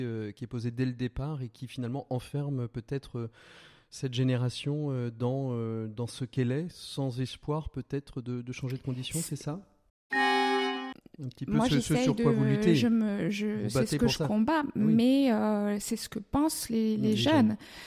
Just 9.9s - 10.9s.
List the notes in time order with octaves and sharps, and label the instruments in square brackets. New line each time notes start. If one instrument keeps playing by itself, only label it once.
[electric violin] C4 [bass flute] G4 [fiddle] F#5 G#5 [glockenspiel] A#6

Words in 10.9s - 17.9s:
Un petit peu Moi, ce, ce sur de, quoi vous luttez je me, je, c'est ce que je ça. combats, Oui. mais euh, c'est ce que pensent les, les, Les jeunes.